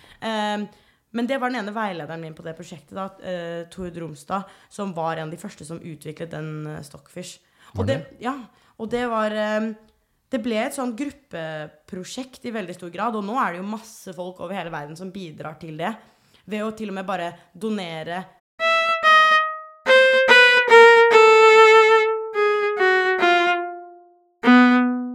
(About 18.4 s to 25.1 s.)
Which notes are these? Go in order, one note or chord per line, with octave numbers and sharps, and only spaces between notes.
E5
D#5
C5
B4
A#4
A4
G#4
F#4
F4
B3